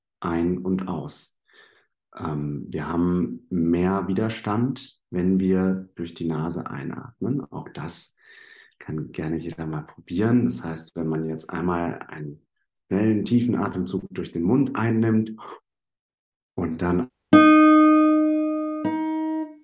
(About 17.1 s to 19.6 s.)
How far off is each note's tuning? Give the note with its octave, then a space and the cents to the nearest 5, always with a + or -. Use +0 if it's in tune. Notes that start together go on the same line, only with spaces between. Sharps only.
D#4 -15
D#4 +25